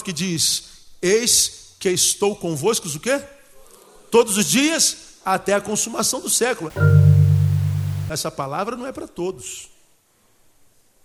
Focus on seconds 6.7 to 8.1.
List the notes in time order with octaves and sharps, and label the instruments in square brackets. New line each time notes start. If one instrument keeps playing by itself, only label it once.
[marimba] G2 D3 D#3 A#4 F6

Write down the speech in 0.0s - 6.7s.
que diz: Eis que estou convosco, o quê? Todos os dias, até a consumação do século.